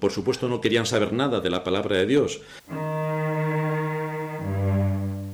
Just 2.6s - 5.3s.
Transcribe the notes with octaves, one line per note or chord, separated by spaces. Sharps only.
D#3
G2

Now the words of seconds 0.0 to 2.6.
por supuesto no querían saber nada de la palabra de Dios,